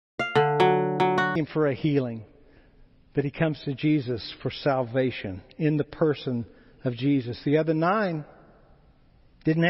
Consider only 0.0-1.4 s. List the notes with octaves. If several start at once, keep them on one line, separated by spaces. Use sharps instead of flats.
F5
D3
F#3
F#3
F#4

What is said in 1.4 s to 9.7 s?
him for a healing, but he comes to Jesus for salvation in the person of Jesus. The other nine didn't